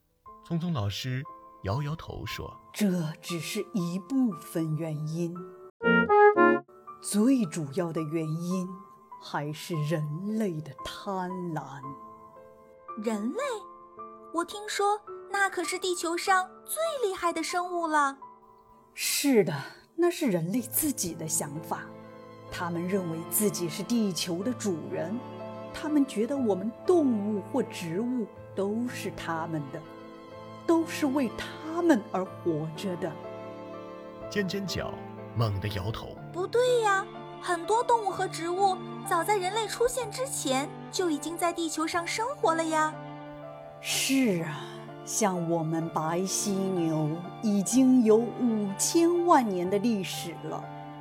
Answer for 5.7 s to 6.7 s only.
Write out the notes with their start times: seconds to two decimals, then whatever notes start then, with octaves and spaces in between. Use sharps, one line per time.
5.83 F2 F3 A#3 A#4
6.10 G#4
6.35 C#3 A#3 D#4 F4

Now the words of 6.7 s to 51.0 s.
最主要的原因还是人类的贪婪。人类？我听说那可是地球上最厉害的生物了。是的，那是人类自己的想法。”他们认为自己是地球的主人，他们觉得我们动物或植物都是他们的，都是为他们而活着的。尖尖角猛地摇头：“不对呀，很多动物和植物早在人类出现之前就已经在地球上生活了呀。”是啊，像我们白犀牛已经有五千万年的历史了。